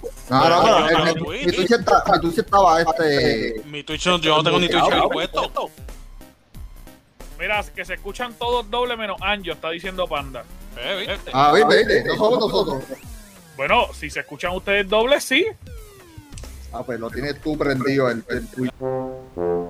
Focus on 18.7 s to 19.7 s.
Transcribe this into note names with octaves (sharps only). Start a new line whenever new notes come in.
C3
F2